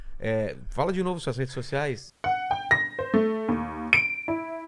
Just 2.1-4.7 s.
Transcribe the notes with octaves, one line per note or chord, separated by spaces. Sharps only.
F#5
G5
A#6
C5
A3
D#2
D7
E4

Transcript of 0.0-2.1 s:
É, fala de novo suas redes sociais.